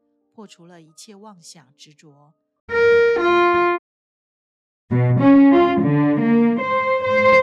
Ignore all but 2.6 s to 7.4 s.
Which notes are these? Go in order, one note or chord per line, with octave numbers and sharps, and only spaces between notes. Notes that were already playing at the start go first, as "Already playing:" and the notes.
A#4
F4
B2
C#4
F4
D3
A#3
C5
C5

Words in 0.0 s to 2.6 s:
破除了一切妄想执着，